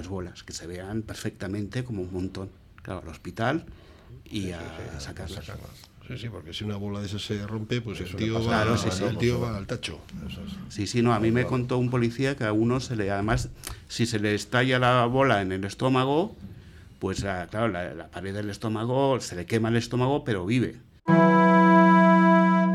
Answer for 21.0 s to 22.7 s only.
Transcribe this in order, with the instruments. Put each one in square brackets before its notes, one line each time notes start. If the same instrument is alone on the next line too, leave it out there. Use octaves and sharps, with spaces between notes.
[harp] E3 F#3 [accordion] E4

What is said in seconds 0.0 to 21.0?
las bolas, que se vean perfectamente como un montón. Claro, al hospital y a sacarlas. Sí, sí, porque si una bola de esas se rompe, pues el tío, va, el tío va al tacho. Sí, sí, no, a mí me contó un policía que a uno se le, además, si se le estalla la bola en el estómago, pues claro, la, pared del estómago, se le quema el estómago, pero vive.